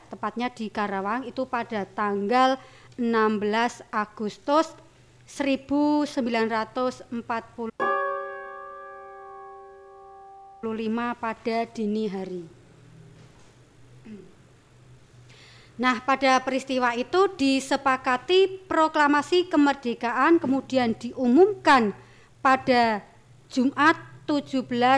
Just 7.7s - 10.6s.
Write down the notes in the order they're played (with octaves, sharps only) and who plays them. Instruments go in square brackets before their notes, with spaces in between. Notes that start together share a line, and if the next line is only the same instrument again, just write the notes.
[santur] G4 C#5